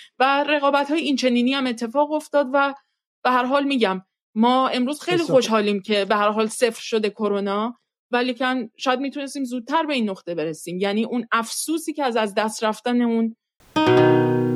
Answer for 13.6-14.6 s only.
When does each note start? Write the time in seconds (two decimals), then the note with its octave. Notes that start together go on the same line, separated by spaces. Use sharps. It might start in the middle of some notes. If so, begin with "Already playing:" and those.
13.76 D#4
13.86 B2
13.97 D#3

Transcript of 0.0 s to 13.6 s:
و رقابت های این چنینی هم اتفاق افتاد و به هر حال میگم ما امروز خیلی خوشحالیم که به هر حال صفر شده کرونا ولیکن شاید می‌تونستیم زودتر به این نقطه برسیم. یعنی اون افسوسی که از از دست رفتن اون